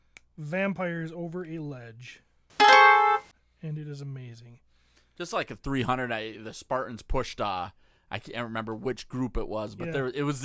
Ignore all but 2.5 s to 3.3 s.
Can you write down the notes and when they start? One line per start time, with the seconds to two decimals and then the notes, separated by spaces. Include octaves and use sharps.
2.60 G#4
2.64 A4
2.68 C5
2.72 C#6